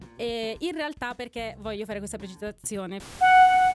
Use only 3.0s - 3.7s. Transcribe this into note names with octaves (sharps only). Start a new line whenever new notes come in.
F#5